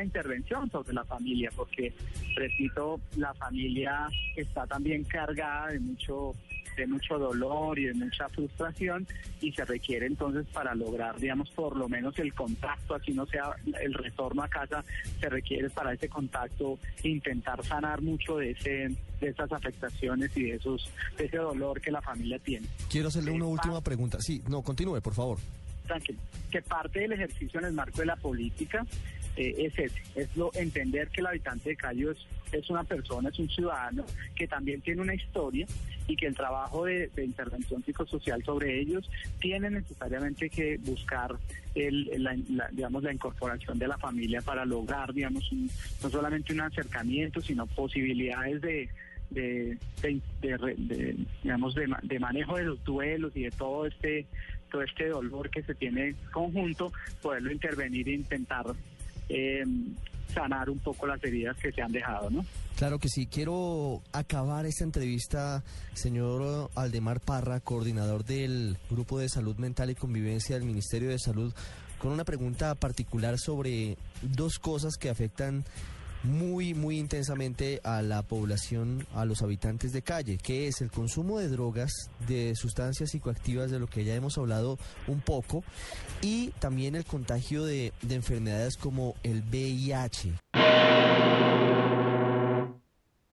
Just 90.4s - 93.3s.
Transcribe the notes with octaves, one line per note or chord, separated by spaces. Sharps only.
B2 A#3 C4 D#5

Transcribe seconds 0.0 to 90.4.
intervención sobre la familia, porque, repito, la familia está también cargada de mucho de mucho dolor y de mucha frustración y se requiere entonces para lograr, digamos, por lo menos el contacto, así no sea el retorno a casa, se requiere para ese contacto intentar sanar mucho de ese de esas afectaciones y de esos de ese dolor que la familia tiene. Quiero hacerle una Eh, última pregunta. Sí, no, continúe, por favor. tranquilo, que parte del ejercicio en el marco de la política eh, es ese, es lo, entender que el habitante de Cayo es, es una persona, es un ciudadano que también tiene una historia y que el trabajo de, intervención psicosocial sobre ellos tiene necesariamente que buscar el, la, digamos, la incorporación de la familia para lograr, digamos, un- no solamente un acercamiento, sino posibilidades de de, digamos de manejo de los duelos y de todo este todo este dolor que se tiene conjunto poderlo intervenir e intentar eh, sanar un poco las heridas que se han dejado no Claro que sí. Quiero acabar esta entrevista, señor Aldemar Parra, coordinador del Grupo de Salud Mental y Convivencia del Ministerio de Salud, con una pregunta particular sobre dos cosas que afectan muy, muy intensamente a la población, a los habitantes de calle, que es el consumo de drogas, de sustancias psicoactivas, de lo que ya hemos hablado un poco, y también el contagio de, de enfermedades como el VIH.